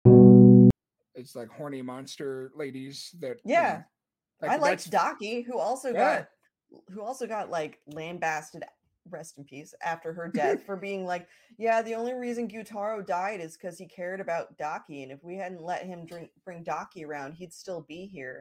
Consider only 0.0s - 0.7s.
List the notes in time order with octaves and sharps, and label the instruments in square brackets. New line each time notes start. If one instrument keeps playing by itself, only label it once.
[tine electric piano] B2 G3 B3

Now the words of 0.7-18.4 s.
it's like horny monster ladies that you Yeah. know, like, I liked Daki, who also Yeah. got who also got like lambasted rest in peace after her death for being like, yeah, the only reason Gyutaro died is because he cared about Daki, and if we hadn't let him drink bring Daki around, he'd still be here.